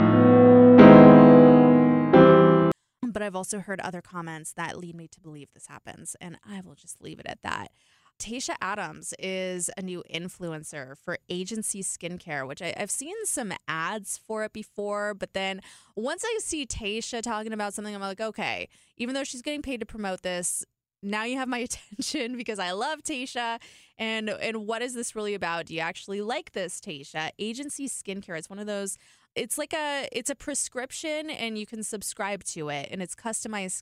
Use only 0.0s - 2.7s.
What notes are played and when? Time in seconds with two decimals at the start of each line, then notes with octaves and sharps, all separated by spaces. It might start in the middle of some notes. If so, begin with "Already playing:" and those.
Already playing: A2 F3 D#4
0.11 B3
0.78 D#3 G#3 C4 E4
2.13 E3 G3 C4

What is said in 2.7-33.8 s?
But I've also heard other comments that lead me to believe this happens, and I will just leave it at that. Tayshia Adams is a new influencer for agency skincare, which I, have seen some ads for it before. But then once I see Tayshia talking about something, I'm like, okay, even though she's getting paid to promote this, now you have my attention because I love Tayshia. And and what is this really about? Do you actually like this, Tayshia? Agency skincare. It's one of those it's like a it's a prescription and you can subscribe to it and it's customized